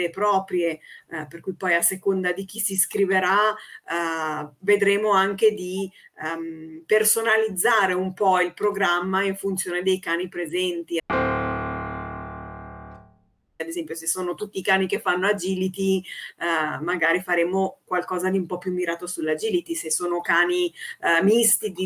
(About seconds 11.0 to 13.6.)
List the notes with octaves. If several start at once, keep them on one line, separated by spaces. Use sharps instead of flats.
D1 C4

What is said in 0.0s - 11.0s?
e proprie, eh, per cui poi a seconda di chi si iscriverà eh, vedremo anche di ehm, personalizzare un po' il programma in funzione dei cani presenti,